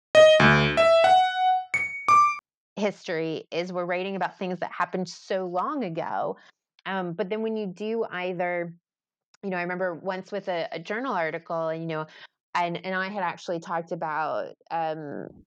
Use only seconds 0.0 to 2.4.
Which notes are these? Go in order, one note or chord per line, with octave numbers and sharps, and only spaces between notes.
D#5
D2
E5
F#5
C#7
D6